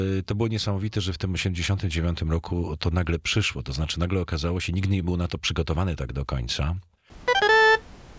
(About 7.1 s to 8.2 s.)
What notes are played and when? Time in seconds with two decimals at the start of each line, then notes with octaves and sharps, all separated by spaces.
7.28 B4
7.35 G5
7.42 G#4
7.49 A4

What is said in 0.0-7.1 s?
y, to było niesamowite, że w tym 89 roku to nagle przyszło. To znaczy nagle okazało się, nikt nie był na to przygotowany tak do końca,